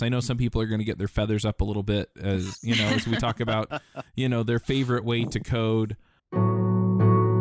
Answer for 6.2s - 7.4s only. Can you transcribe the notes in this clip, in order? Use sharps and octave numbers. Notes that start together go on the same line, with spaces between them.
A2 F#3 B3 F#4
A2 F#3 B3 F#4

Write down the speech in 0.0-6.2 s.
I know some people are going to get their feathers up a little bit as you know as we talk about you know their favorite way to code.